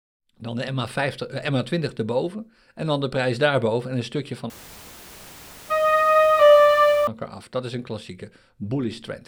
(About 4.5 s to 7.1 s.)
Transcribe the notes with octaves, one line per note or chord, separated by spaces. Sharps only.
D#5
D5